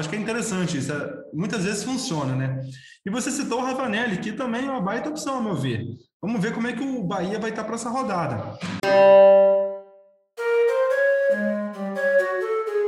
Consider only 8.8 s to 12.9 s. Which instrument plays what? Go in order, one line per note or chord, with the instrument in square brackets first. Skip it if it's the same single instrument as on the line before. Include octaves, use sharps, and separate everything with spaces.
[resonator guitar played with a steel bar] G3
[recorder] A#4
C5
C#5
G#3
G3
C#5
F#4
A4
G#4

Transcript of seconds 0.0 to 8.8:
Eu acho que é interessante isso. É, muitas vezes funciona, né? E você citou o Ravanelli, que também é uma baita opção, ao meu ver. Vamos ver como é que o Bahia vai estar para essa rodada.